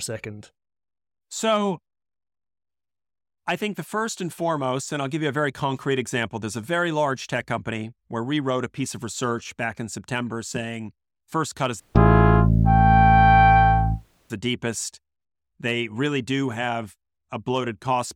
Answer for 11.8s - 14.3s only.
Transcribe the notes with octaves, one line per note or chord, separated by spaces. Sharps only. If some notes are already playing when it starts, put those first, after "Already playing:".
A1 E4 F4 G#4
A3 G5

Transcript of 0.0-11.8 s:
second. So I think the first and foremost, and I'll give you a very concrete example. There's a very large tech company where we wrote a piece of research back in September saying first cut is